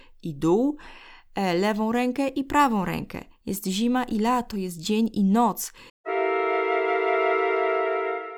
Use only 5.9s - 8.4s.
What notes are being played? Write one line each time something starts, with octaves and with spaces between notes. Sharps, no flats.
E4 G4 A4 A#4 E5 F5